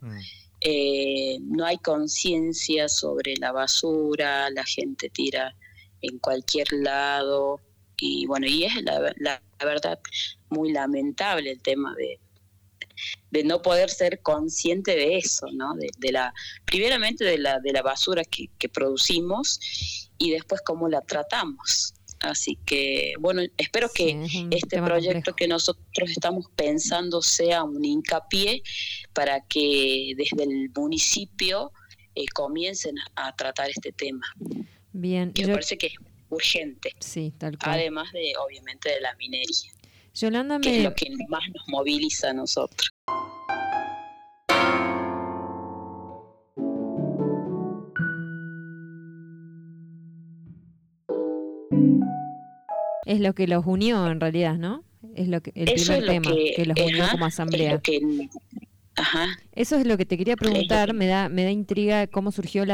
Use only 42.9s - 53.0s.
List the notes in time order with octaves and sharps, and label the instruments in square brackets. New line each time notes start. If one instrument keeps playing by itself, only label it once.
[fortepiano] C6
G5
G#5
[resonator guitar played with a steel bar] F#2 A2 C4 F4 C#5
[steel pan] A#3 C#4 E4 G4 G#4
A3 F4
D3 F#3 D#4 E4 G4
D3 F#3 D4 E4 A4 B4
E3 F3 G#3 F#4
[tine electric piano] E3 F#6
[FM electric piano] D#4 G4 A4 B4
D3 G3 C4 D4 B4
F#5
D#5 E5 G#5